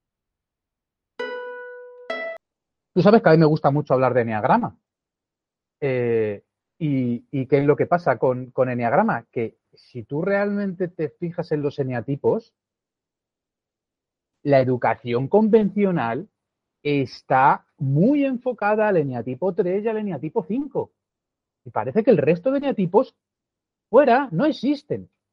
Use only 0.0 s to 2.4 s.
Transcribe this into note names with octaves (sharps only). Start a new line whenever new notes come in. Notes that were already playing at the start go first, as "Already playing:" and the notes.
B4
E5